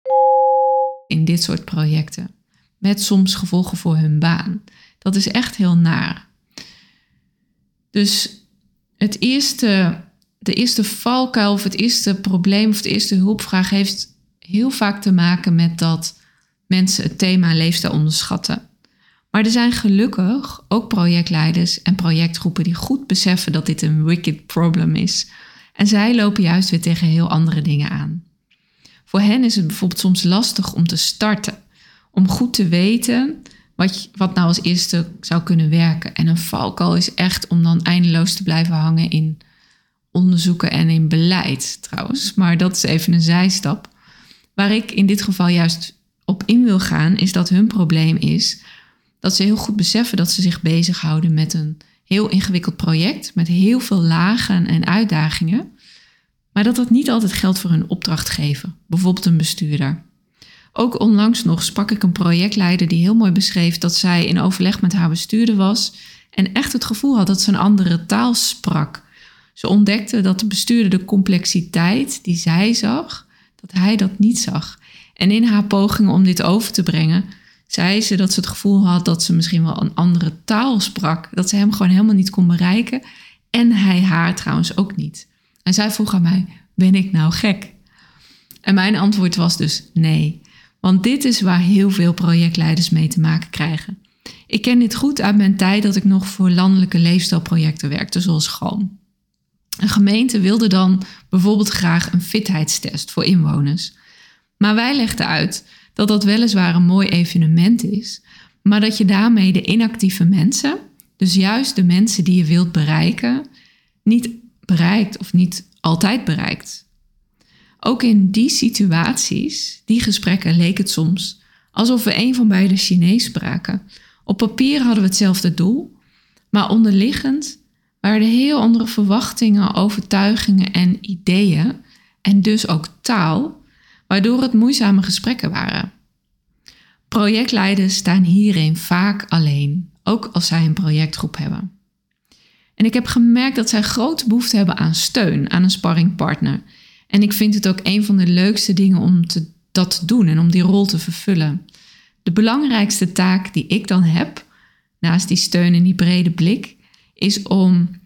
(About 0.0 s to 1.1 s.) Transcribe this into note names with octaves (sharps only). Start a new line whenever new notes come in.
C5 G#5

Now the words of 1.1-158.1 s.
in dit soort projecten. Met soms gevolgen voor hun baan. Dat is echt heel naar. Dus het eerste, de eerste valkuil of het eerste probleem of de eerste hulpvraag heeft heel vaak te maken met dat mensen het thema leefstijl onderschatten. Maar er zijn gelukkig ook projectleiders en projectgroepen die goed beseffen dat dit een wicked problem is. En zij lopen juist weer tegen heel andere dingen aan. Voor hen is het bijvoorbeeld soms lastig om te starten, om goed te weten wat, wat nou als eerste zou kunnen werken. En een valkuil is echt om dan eindeloos te blijven hangen in onderzoeken en in beleid trouwens. Maar dat is even een zijstap. Waar ik in dit geval juist op in wil gaan, is dat hun probleem is dat ze heel goed beseffen dat ze zich bezighouden met een heel ingewikkeld project met heel veel lagen en uitdagingen. maar dat dat niet altijd geldt voor een opdrachtgever, bijvoorbeeld een bestuurder. Ook onlangs nog sprak ik een projectleider die heel mooi beschreef dat zij in overleg met haar bestuurder was en echt het gevoel had dat ze een andere taal sprak. Ze ontdekte dat de bestuurder de complexiteit die zij zag, dat hij dat niet zag. En in haar pogingen om dit over te brengen, zei ze dat ze het gevoel had dat ze misschien wel een andere taal sprak. Dat ze hem gewoon helemaal niet kon bereiken. En hij haar trouwens ook niet. En zij vroeg aan mij: Ben ik nou gek? En mijn antwoord was dus nee. Want dit is waar heel veel projectleiders mee te maken krijgen. Ik ken dit goed uit mijn tijd dat ik nog voor landelijke leefstijlprojecten werkte, zoals Galm. Een gemeente wilde dan bijvoorbeeld graag een fitheidstest voor inwoners. Maar wij legden uit dat dat weliswaar een mooi evenement is, maar dat je daarmee de inactieve mensen, dus juist de mensen die je wilt bereiken, niet bereikt of niet altijd bereikt. Ook in die situaties, die gesprekken, leek het soms alsof we een van beide Chinees spraken. Op papier hadden we hetzelfde doel, maar onderliggend waren er heel andere verwachtingen, overtuigingen en ideeën, en dus ook taal, waardoor het moeizame gesprekken waren. Projectleiders staan hierin vaak alleen, ook als zij een projectgroep hebben. En ik heb gemerkt dat zij grote behoefte hebben aan steun, aan een sparringpartner. En ik vind het ook een van de leukste dingen om te, dat te doen en om die rol te vervullen. De belangrijkste taak die ik dan heb, naast die steun en die brede blik, is om